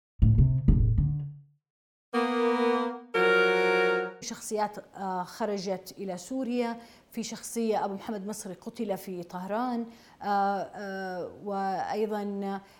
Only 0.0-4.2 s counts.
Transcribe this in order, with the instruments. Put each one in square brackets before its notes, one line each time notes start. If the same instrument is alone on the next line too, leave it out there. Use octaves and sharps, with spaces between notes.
[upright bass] A2
C3
E1 A1
D3
[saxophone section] A#3 B3
F3 F#3 A#4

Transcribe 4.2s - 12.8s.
شخصيات خرجت إلى سوريا. في شخصية أبو محمد مصري قتل في طهران وأيضا